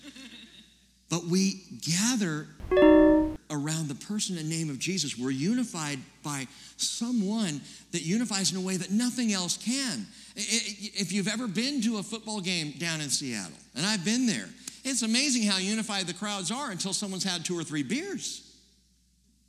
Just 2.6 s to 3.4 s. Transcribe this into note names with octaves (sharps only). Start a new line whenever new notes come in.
F#4
D5
D#4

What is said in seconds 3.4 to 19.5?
around the person and name of Jesus. We're unified by someone that unifies in a way that nothing else can. If you've ever been to a football game down in Seattle, and I've been there, it's amazing how unified the crowds are until someone's had two or three beers.